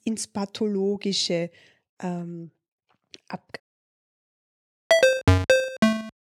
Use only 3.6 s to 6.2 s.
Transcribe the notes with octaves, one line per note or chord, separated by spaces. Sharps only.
E5
C5
F#2
C5
A3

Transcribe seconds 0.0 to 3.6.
ins Pathologische ähm, ab,